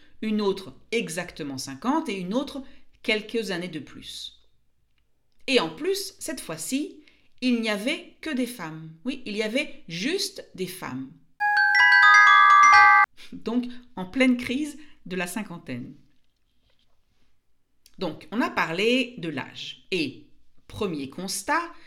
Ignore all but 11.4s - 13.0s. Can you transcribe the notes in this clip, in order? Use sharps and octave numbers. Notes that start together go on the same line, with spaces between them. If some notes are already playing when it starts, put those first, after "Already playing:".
Already playing: G#5 G#6
G6
B6
B5 G#6
G6
D#6 G#6
G#6 C7
D6
D6
C7
G#5 G6 B6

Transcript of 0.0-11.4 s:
une autre exactement 50 et une autre quelques années de plus. Et en plus, cette fois-ci, il n'y avait que des femmes. Oui, il y avait juste des femmes.